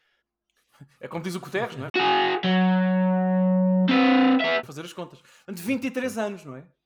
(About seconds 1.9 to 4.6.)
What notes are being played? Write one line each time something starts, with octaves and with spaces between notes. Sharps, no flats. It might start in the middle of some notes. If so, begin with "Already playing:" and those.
F#4 G#4
F#3
C4 B4
B3 E5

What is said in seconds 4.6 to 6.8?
Fazer as contas. De 23 anos, não é?